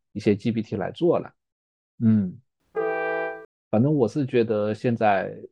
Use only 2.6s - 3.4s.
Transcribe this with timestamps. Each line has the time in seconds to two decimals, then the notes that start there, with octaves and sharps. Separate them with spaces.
2.76 E3 G4 A4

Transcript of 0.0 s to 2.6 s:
一些 GPT 来做了，嗯，